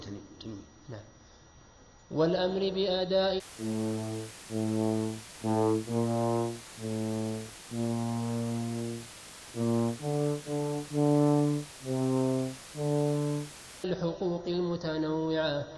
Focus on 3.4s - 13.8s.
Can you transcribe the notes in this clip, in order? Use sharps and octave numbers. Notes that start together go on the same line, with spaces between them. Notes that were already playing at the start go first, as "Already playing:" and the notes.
A2
A2
A2
A#2
A2
A#2
A#2
D3
D3
D3
C3
D3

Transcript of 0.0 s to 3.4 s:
تنوين. نعم. والأمر بأداء